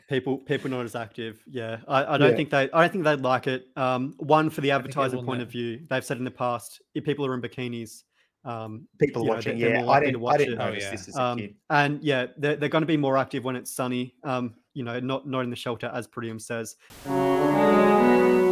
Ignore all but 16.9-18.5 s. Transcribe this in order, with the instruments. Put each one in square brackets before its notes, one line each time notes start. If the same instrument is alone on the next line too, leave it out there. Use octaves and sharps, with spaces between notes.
[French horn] C#3 [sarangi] F#3
[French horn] D3
[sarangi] G#3
[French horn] F#3
[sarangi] B3